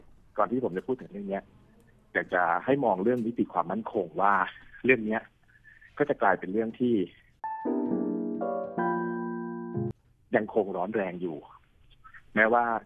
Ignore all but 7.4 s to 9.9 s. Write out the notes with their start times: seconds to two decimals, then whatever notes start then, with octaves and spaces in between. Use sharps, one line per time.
7.44 A5
7.65 B3 C4 D4 E4 G4 A#4
7.91 F#3 A#3 D4 E4 G#4
8.41 G4 B4 C#5 D5 F5
8.77 F3 A#3 F4 G5 B5 G6
9.74 G2 B2 D3 G#3 F4